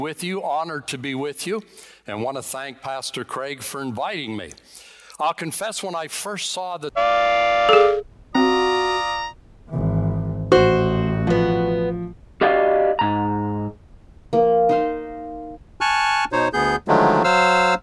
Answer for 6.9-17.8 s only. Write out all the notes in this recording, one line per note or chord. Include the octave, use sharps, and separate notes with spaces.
D5 F5
G#4 A4
C4 F4 F#4 D5 A#5 D#6
G#1 E3
A1 F#4 C5
B2 F3 B3
F#4 G4 D5 D#5 F5
G#2 A#5
F3 A#3
D#4 C5 F5
G#5 A5 C#6 F6 F#6
B2 D#4 C5 C#5
D2 B3 G#4 G6
D3 D#3 F3 F#3 G#3 A3
F#3 C5 F5 E6 F6